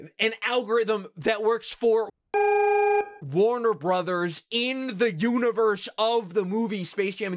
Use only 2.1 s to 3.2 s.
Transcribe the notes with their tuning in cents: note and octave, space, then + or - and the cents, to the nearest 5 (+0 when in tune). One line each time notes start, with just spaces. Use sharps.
G#4 +0 G5 +45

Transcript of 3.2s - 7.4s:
Warner Brothers in the universe of the movie Space Jam: A